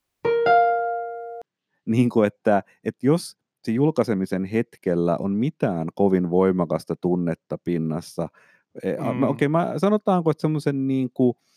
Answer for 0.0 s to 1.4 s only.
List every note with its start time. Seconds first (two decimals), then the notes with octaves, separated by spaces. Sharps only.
0.25 A#4
0.46 F5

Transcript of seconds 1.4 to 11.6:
Niin kuin, että, että jos se julkaisemisen hetkellä on mitään kovin voimakasta tunnetta pinnassa, mm. okei, okay, mä sanotaanko, että semmoisen niin kuin,